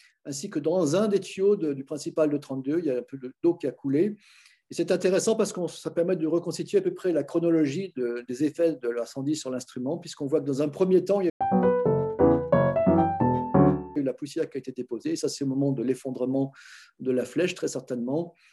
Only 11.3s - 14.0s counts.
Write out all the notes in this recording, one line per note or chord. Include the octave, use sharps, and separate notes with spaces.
G5
F#3 B3
B4
F#1 A4
E2 C#3 E3 B4
F#1 C#5
E5
F#2 E3
G5
E1 A5
D2 D3 F#3 C#4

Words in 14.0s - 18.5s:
a eu la poussière qui a été déposée. ça, c'est au moment de l'effondrement de la flèche, très certainement.